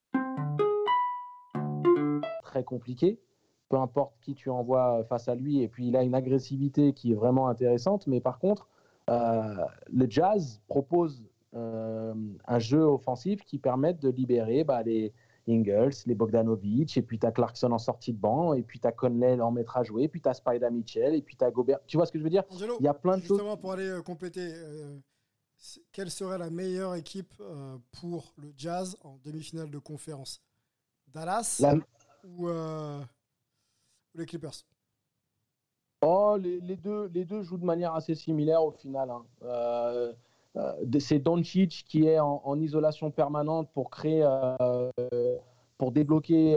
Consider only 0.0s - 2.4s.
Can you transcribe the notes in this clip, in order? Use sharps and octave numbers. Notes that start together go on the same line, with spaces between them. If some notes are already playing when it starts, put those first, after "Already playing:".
C4
D3
G#4
B5
D2
F4
D3
E5